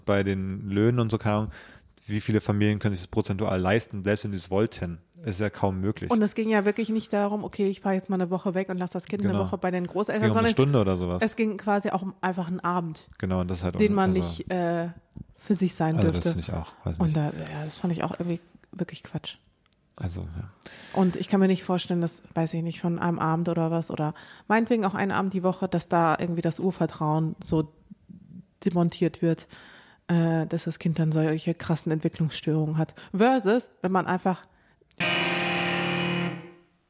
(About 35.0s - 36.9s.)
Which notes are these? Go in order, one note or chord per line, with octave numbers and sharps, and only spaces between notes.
F3 D#4